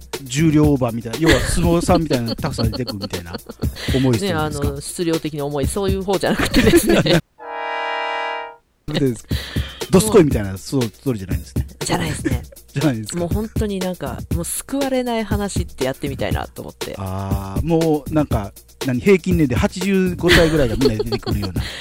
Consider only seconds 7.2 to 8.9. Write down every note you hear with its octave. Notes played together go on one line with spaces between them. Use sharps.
D4 E4 A#4 D#5 G5 G#5